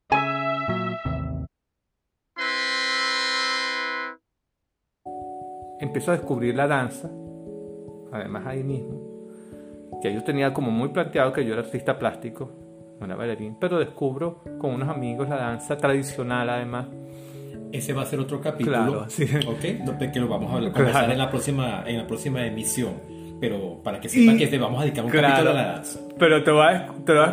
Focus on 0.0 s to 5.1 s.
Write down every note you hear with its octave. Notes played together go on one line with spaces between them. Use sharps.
C#3 E5 G#5
A#2 F#3
A1 D#2 C3
C4 E4 B4 C6